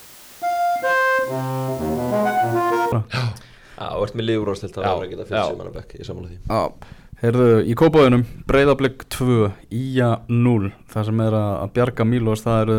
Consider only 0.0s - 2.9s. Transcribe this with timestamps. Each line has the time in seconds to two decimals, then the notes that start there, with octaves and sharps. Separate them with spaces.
0.42 F5
0.83 C5
1.29 C3
1.77 D#2
1.95 B2
2.11 G#3
2.25 F#5
2.41 A#2
2.55 F4
2.71 A#4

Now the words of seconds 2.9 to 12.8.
bara. Já, og ert með liðurástilt að vera að geta fyrir sem hann að bekk, ég samála því. Já, heyrðu, í kópáðunum Breiðablик 2, Ía 0 það sem er að bjarga Mílos það eru